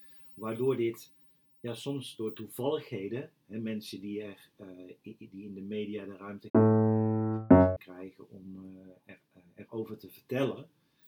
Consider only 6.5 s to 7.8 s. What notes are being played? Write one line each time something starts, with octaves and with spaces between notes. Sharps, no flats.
A2
F#2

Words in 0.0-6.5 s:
Waardoor dit, ja, soms door toevalligheden, hè, mensen die, er, eh, die in de media de ruimte